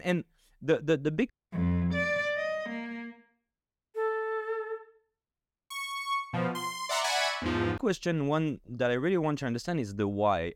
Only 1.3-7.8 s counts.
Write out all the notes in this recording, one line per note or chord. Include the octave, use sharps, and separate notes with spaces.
F2
D5
D#5
A#3
A4
C#6
B2 F3
C6
D5 E5 F#5 A#5 C6 D6
D5 E5 F#5 G#5 B5 C#6
E2 G#2 F3